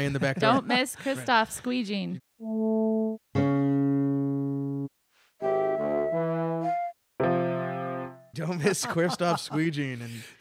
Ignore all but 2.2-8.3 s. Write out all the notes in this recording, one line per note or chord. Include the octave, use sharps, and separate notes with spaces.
A3
C#3 C#4
G#1 G4 E5
D2
E3
F5
C3 F3